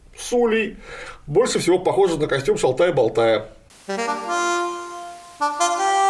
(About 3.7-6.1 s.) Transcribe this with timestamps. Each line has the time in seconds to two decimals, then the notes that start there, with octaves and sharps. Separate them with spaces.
3.89 G3
3.98 A#3
4.07 D4
4.27 F4
5.41 D4
5.60 F4
5.79 G4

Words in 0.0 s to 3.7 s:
с улей. Больше всего похоже на костюм шалтая-болтая.